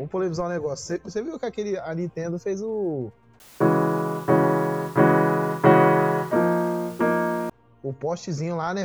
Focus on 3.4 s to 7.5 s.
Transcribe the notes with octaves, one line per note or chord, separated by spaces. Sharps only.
C#3 E3 G#3 C#4 F#4
C#3 E3 G#3 C#4 F#4
C#3 E3 G#3 C#4 F#4
C#3 E3 G#3 C#4 F#4
F3 A#3 D#4
F3 A#3 D#4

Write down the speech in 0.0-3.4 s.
vamos polemizar um negócio. Você, viu que aquele, a Nintendo fez o,